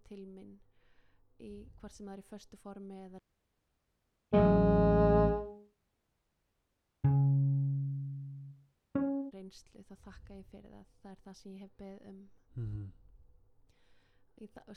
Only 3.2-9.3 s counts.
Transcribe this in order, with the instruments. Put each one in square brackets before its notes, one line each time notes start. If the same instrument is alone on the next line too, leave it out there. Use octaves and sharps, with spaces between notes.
[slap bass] A1 F#3 A3 [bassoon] G#3
[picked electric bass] C#3
C#4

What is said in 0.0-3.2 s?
til minn í hvort sem það er í förstu formi eða